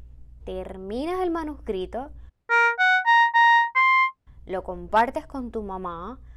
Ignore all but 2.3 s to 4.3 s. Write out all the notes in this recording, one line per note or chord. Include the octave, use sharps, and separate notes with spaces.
A#4
F#5
A#5
A#5
C6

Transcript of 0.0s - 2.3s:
Terminas el manuscrito,